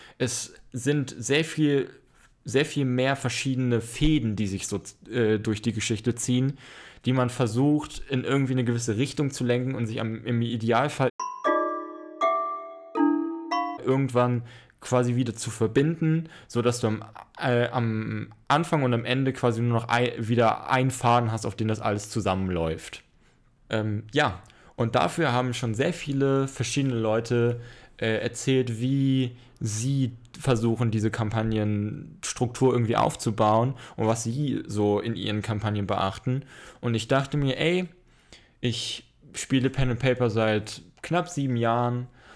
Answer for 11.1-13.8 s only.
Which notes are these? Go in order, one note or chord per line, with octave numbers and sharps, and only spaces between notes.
B5 C6
D#4 F4 G#4 D5 D#5 D6
G4 E5 F#5 D6
D4 E4 A4
F5 B5 C#6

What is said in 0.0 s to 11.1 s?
Es sind sehr viel, sehr viel mehr verschiedene Fäden, die sich so äh, durch die Geschichte ziehen, die man versucht in irgendwie eine gewisse Richtung zu lenken und sich am, im Idealfall